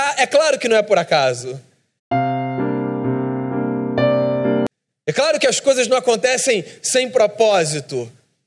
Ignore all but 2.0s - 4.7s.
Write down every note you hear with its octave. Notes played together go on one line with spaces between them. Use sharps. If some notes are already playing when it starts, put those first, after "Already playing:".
C3 F5
G3 A#3 D4
C3
G3 A#3 D4
C3 D5
G3 A#3 D4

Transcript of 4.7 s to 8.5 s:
É claro que as coisas não acontecem sem propósito.